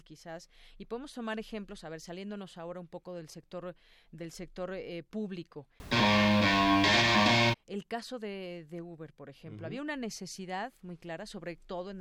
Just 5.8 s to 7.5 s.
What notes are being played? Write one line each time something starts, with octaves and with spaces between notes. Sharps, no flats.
A#2
G#2
G2
G#2
A#2
A#2
G#2
A#2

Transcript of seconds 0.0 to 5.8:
quizás, y podemos tomar ejemplos, a ver, saliéndonos ahora un poco del sector del sector eh, público.